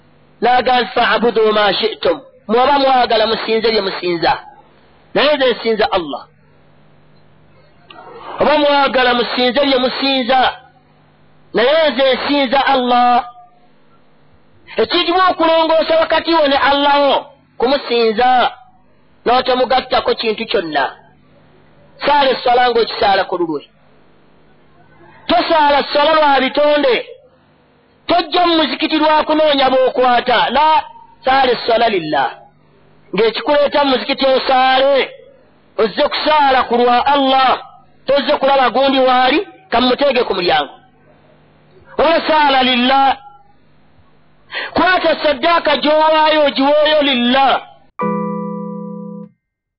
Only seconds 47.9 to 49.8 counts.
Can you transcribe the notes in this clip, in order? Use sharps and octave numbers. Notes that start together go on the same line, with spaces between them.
F3 G#3 B4 B5 D6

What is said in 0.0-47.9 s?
naga nti faabudu ma shitum. Mwoba mwagala musinze bye musinza. Naye nze nsinza allah. Oba mwagala musinze bye musinza. Naye nze nsinza allah ekijibu okulongoosa wakati wo ne allaho kumusinza n'otemugattako kintu kyonna. Saala essola ng'okisaala ku lulwe. Tosaala ssola lwa bitonde. Tojja mu muzikiti lwakunoonya b'okwata. La saala essola lillah. Ng'ekikuleeta mu muzikiti osaale ozze kusaala ku lwa allah tozze kulaba gundi waali kamuteege ku mulyango. Oba saala lillah kwata saddaaka gy'owaayo ogiweeyo lillah.